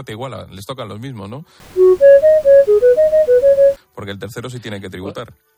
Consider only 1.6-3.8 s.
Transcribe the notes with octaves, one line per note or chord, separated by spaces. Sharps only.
F#4
C#5
D#5
C#5
G#4
B4
D#5
D#5
B4
C#5
C#5